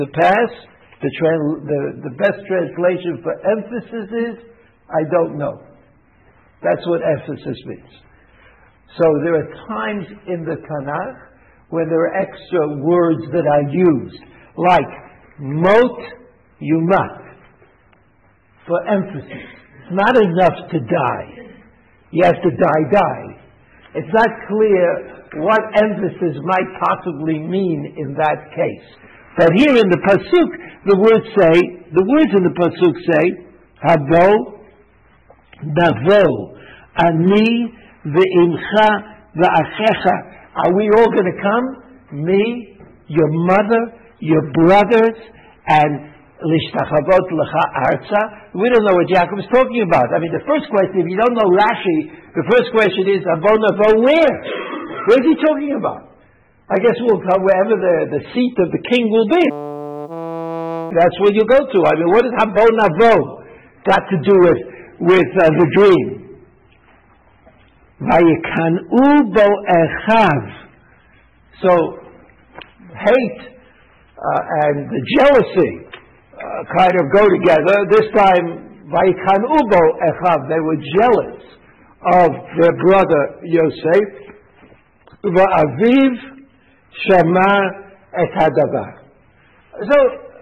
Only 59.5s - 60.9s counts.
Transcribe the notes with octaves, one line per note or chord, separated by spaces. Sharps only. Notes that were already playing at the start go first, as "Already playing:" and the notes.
Already playing: D3
E3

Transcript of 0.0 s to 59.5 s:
the past, the, tra- the, the best translation for emphasis is I don't know. That's what emphasis means. So there are times in the Tanakh when there are extra words that are used, like mot yumat, for emphasis. It's not enough to die. You have to die, die. It's not clear what emphasis might possibly mean in that case. But here in the Pasuk, the words say, the words in the Pasuk say, Habo Navo, Ani ve'imcha ve'achecha. Are we all going to come? Me, your mother, your brothers, and lishtachavot lecha arza. We don't know what Jacob is talking about. I mean, the first question, if you don't know Rashi, the first question is, Abonavo, where? Where is he talking about? I guess we'll come wherever the, the seat of the king will be.